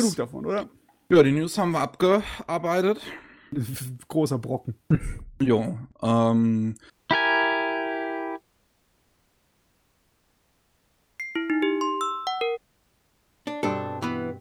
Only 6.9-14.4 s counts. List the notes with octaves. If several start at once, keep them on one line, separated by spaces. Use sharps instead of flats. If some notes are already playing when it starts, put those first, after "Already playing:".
E4 G4 A#4 G#5
C7
E4
D#4
G4
C6
E6
F#5
A#4
D4
G2 B2 C4 D4 A4
E3 B3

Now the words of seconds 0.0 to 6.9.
genug davon, oder? Ja, die News haben wir abgearbeitet. Großer Brocken. Jo. Ähm,